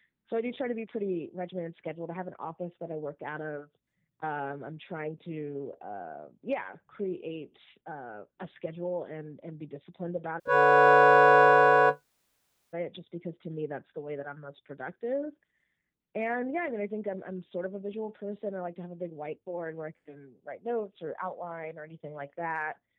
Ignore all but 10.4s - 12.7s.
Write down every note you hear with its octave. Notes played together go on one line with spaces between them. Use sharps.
D3 B4 C#5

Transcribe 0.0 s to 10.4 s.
So i do try to be pretty regimented scheduled. I have an office that i work out of Um, I'm trying to, uh, yeah, create uh, a schedule and and be disciplined about